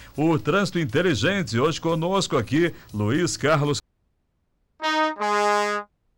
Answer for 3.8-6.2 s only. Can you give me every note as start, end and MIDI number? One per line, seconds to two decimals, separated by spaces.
4.82 5.09 63
5.18 5.76 56